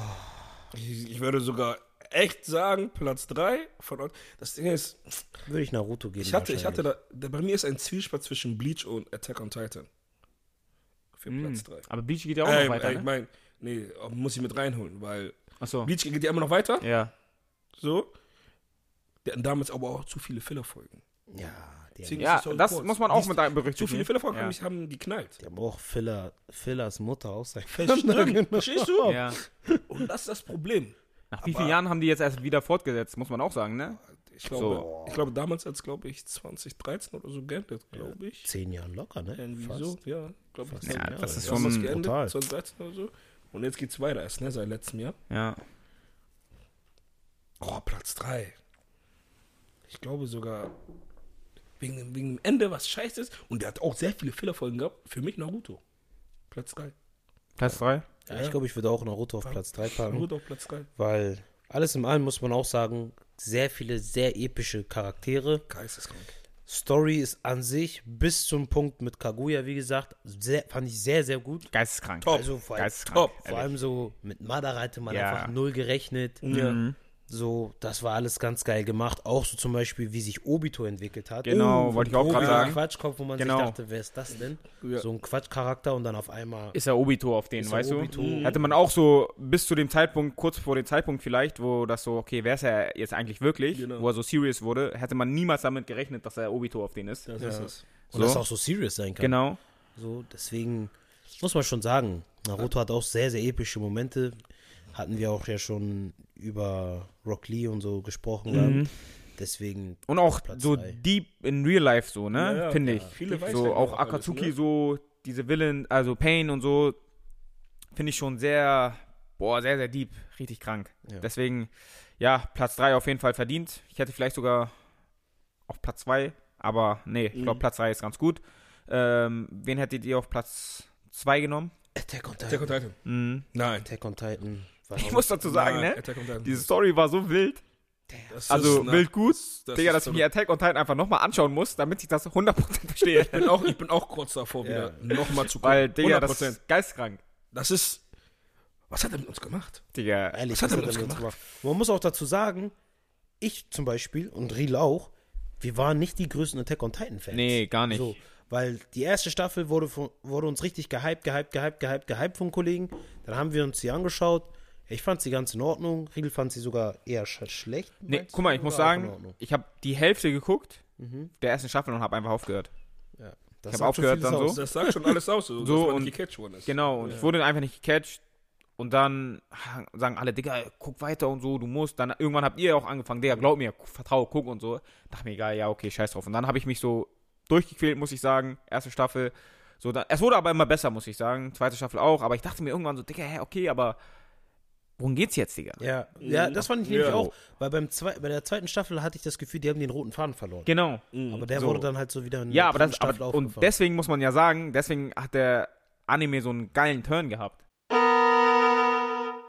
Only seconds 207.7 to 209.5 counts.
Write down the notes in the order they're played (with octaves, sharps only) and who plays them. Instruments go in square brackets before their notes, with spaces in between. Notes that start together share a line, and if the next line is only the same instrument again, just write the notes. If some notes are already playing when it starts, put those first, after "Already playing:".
[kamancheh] B3 A#4